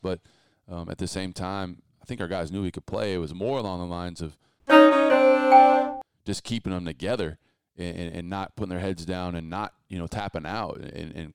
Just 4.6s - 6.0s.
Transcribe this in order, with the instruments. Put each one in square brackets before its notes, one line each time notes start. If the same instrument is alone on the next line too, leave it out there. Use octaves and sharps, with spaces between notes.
[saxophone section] C#4 D#4 [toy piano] C#5
[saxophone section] C#4 D#4
[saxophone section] C4 D4 [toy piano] C5
[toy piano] G5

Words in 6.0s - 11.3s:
just keeping them together and, and not putting their heads down and not you know tapping out and, and